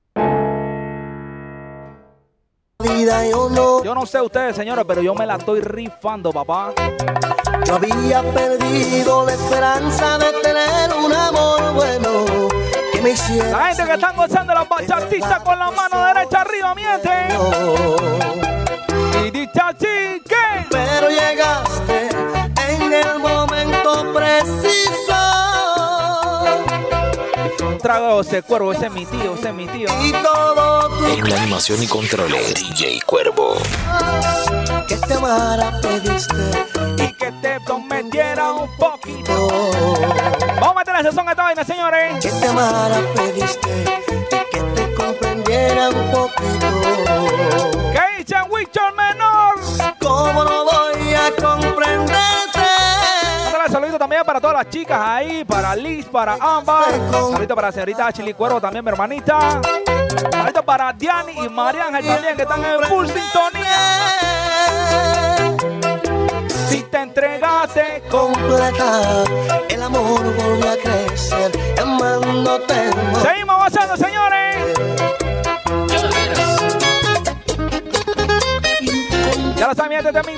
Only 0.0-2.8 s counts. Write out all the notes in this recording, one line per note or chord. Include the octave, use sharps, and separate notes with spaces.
C#2 A4 E5 G#5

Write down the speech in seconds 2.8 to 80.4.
vida yo no. Yo no sé ustedes, señores, pero yo me la estoy rifando, papá. Yo había perdido la esperanza de tener un amor bueno que me hiciera. La gente que están gozando la bachatistas con la mano derecha arriba, miente. Y dice así que. Pero llegaste momento preciso. Trago ese cuervo, ese es mi tío, ese es mi tío. Y todo tu En la animación y controles, DJ Cuervo. que te amara pediste. Y que te prometiera un poquito. Vamos a meter la sesión a esta vaina, señores. Que te amara pediste. Y que te comprendiera un poquito. ¿Qué dice Wichon Menor? ¿Cómo no saludito también para todas las chicas ahí, para Liz, para Ámbar. Saludito para la señorita Chili Cuervo también, mi hermanita. Saludito para Diani y María también, que están en full sintonía. Si te entregaste. Completa, el amor volvió a crecer, amándote también